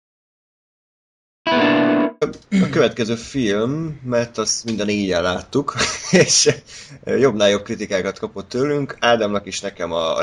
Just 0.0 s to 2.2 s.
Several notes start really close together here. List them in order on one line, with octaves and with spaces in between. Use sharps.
E4 B3 A#3 D4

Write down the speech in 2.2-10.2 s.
a következő film, mert azt minden így láttuk, és jobbnál jobb kritikákat kapott tőlünk. Ádámnak is nekem a